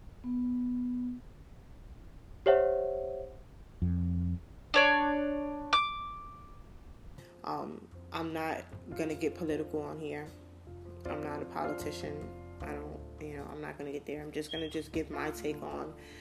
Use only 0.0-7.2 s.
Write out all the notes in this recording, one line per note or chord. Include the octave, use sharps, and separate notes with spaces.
B3
G4 C5 C#5 E5 F#5
F2
D4 C#5 D5
D6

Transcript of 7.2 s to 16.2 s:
Um, I'm not gonna get political on here. I'm not a politician. I don't you know i'm not gonna get there i'm just gonna just give my take on